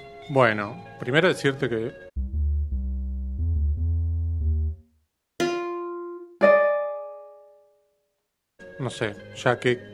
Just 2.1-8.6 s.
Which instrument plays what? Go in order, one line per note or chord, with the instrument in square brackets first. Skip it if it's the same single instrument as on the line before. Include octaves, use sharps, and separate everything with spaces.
[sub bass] C2
D2
C2
E2
D2
E2
D#2
[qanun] F4
[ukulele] G#4 D5 D#5